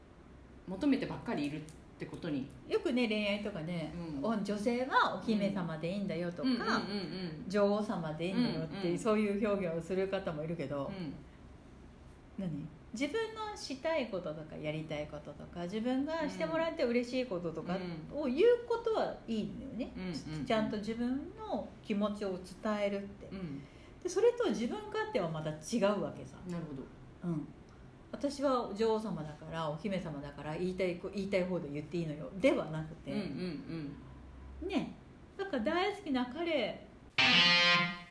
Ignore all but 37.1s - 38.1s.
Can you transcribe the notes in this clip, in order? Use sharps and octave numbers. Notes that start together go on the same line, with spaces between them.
C3
B3
F3